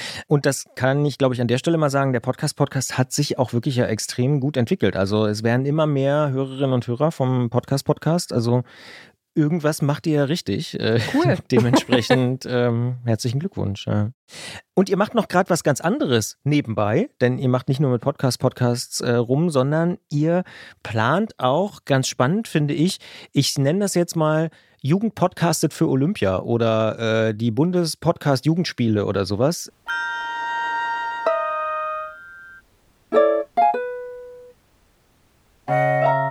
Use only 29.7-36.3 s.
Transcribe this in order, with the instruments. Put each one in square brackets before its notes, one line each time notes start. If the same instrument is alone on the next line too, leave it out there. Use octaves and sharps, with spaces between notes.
[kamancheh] A#5 [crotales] F6 G6
[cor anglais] D#5 [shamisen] E5
[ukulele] E4 A4 C#5 D5
F5 G#5
B4
[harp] C#3 [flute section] D#5 F#5
[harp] E5 F5 A#5